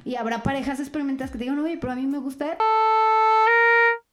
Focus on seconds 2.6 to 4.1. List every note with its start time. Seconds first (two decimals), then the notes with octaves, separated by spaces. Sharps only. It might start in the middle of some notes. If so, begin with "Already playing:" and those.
Already playing: A4
3.47 A#4